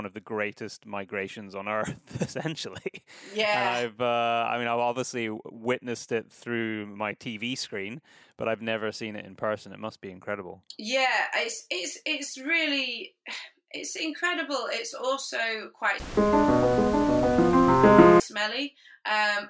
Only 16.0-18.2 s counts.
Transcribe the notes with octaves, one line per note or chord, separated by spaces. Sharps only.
G#3
D4
B2
B3
G#3
D4
B2
B3
F3
C4
C3
G#3
F3